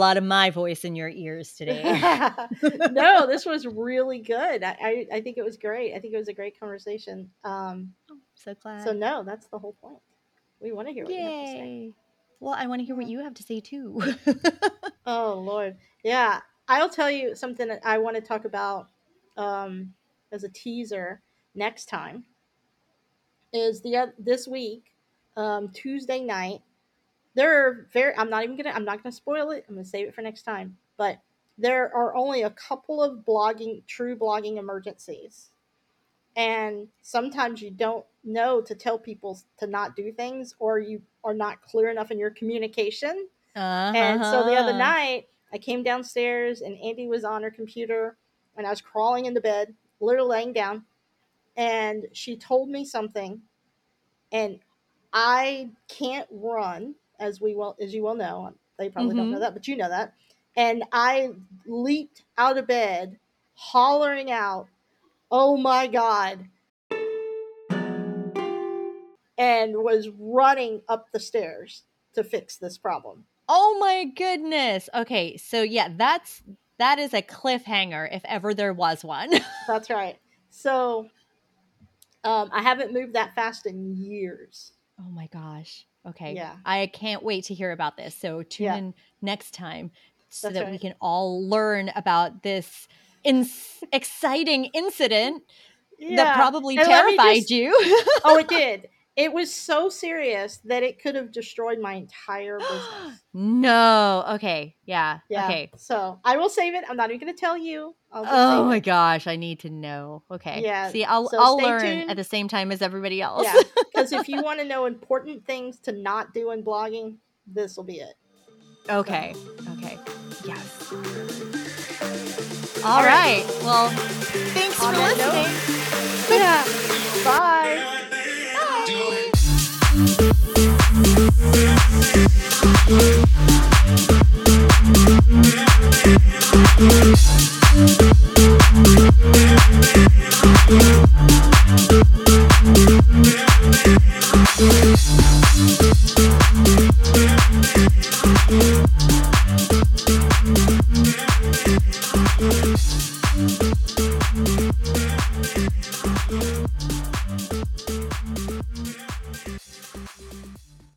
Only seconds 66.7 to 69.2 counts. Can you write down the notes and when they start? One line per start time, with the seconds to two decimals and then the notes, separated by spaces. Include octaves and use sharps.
66.91 A4
67.70 F3 F#3 G#3 B3 D5
68.36 F4 G4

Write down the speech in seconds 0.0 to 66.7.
lot of my voice in your ears today. no, this was really good. I, I, I think it was great. I think it was a great conversation. Um, so glad. so no, that's the whole point. We want to hear what you have to say. Well, I want to hear what you have to say too. Oh Lord, yeah. I'll tell you something that I want to talk about um, as a teaser next time. Is the this week, um, Tuesday night. There are very. I'm not even gonna. I'm not gonna spoil it. I'm gonna save it for next time. But there are only a couple of blogging, true blogging emergencies, and sometimes you don't know to tell people to not do things, or you are not clear enough in your communication. And so the other Uh-huh. night, I came downstairs and Andy was on her computer and I was crawling into bed, literally laying down. And she told me something, and I can't run, as we will, as you will know. They probably don't Mhm. know that, but you know that. And I leaped out of bed, hollering out, "Oh my god!"